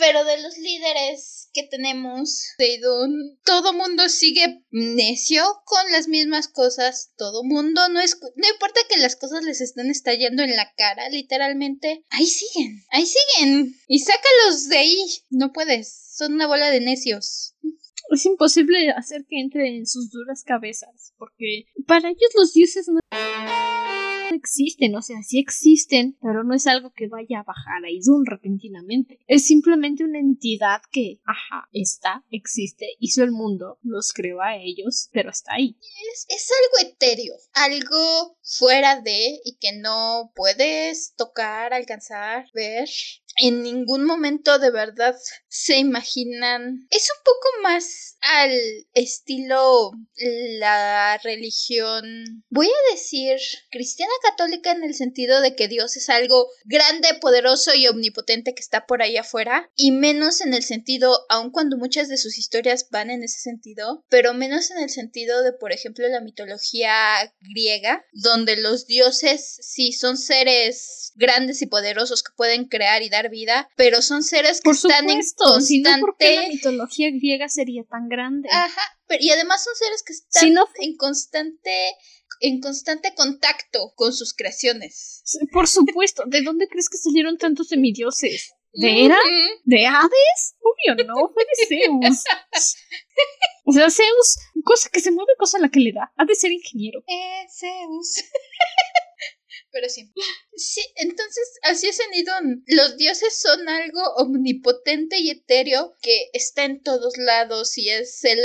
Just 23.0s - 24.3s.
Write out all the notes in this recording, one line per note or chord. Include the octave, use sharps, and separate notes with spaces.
A3
A#4
G4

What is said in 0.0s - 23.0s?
Pero de los líderes que tenemos de Idun, todo mundo sigue necio con las mismas cosas. Todo mundo no es. No importa que las cosas les estén estallando en la cara, literalmente. Ahí siguen. Ahí siguen. Y sácalos de ahí. No puedes. Son una bola de necios. Es imposible hacer que entre en sus duras cabezas, porque para ellos los dioses no